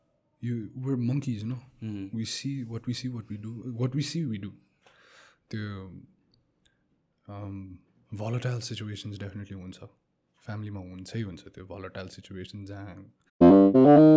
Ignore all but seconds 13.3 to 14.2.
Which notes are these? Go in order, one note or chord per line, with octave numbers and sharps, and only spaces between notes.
F2
G2
C3
D3
D#3